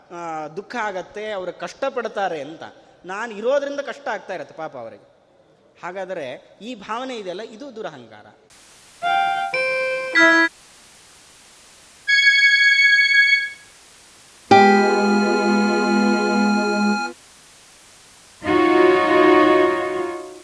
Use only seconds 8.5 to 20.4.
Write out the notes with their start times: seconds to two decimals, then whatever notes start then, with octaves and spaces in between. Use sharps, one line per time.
9.03 F5 G5
9.54 C5 D7
10.15 E4 E5 F6 G#6 B6
12.07 G#6 C#7
14.51 G#3 B3 F4 G4 G#5 F6
18.45 D#4 F4 F#4 C#5